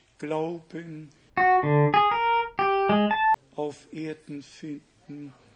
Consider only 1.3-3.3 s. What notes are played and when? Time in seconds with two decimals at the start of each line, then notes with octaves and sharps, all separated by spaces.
1.37 F#4
1.63 D3
1.94 G#4
2.11 A#4
2.59 G4
2.89 G#3
3.11 A5